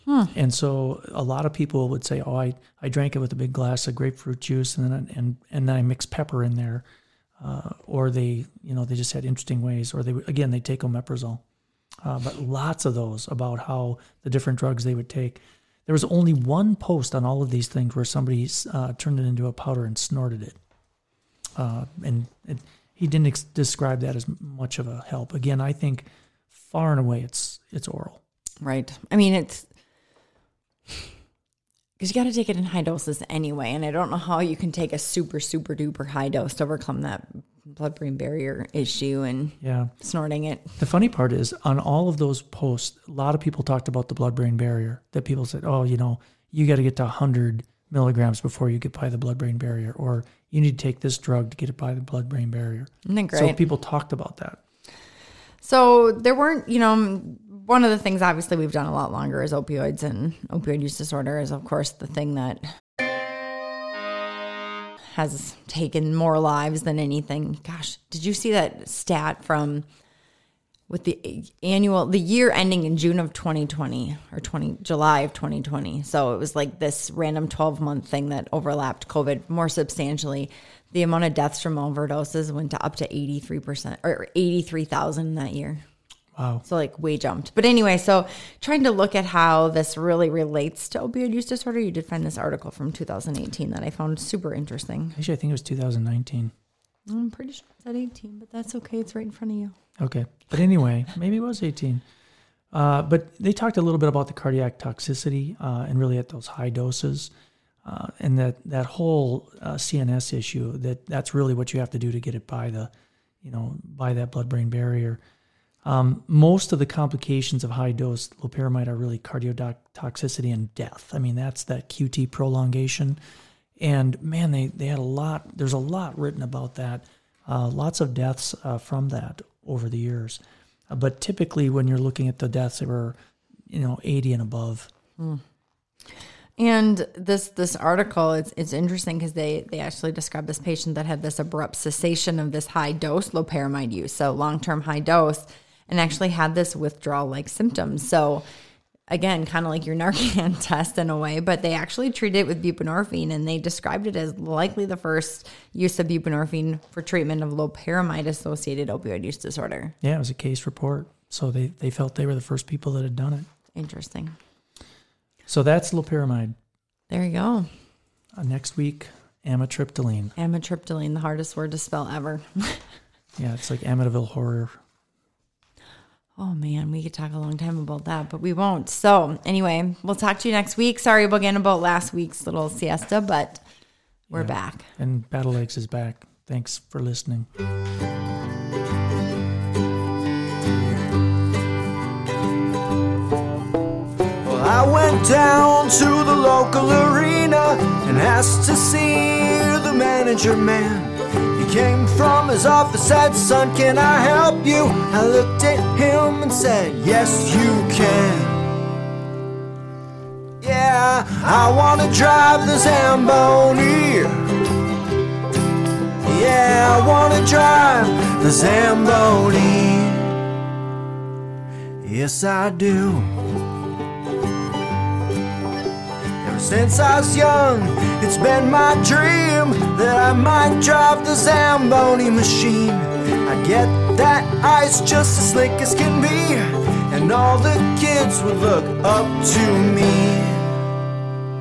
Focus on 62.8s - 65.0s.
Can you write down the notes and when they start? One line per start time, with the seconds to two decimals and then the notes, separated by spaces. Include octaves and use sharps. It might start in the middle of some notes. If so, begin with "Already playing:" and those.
62.99 C4 D#5 A6 C7 D7
63.92 G#3 D#4